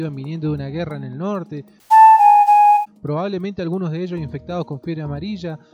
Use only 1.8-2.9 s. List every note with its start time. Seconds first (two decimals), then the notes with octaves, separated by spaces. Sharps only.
1.91 A5
2.19 G#5
2.47 G#5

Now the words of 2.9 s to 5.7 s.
probablemente algunos de ellos infectados con fiebre amarilla,